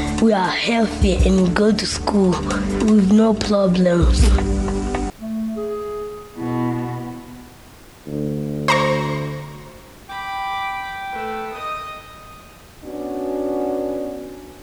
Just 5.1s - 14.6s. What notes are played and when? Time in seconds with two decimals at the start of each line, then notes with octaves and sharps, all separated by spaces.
5.21 A3
5.56 G#4
6.37 B2 E4
8.07 D2
8.68 C5 A#5 C#6
10.09 G5 B5 D6
11.11 A3 B4
11.51 D#5 D#6
12.84 B3 C#4 D4 F#4